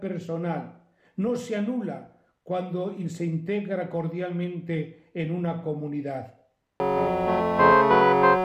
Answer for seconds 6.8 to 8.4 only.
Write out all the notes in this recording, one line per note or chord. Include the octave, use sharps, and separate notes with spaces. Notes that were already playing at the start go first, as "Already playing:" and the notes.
Already playing: C#3 F#3
F2
A3
C#3 C5
F#3 B4
C5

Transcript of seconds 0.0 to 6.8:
personal, no se anula cuando se integra cordialmente en una comunidad.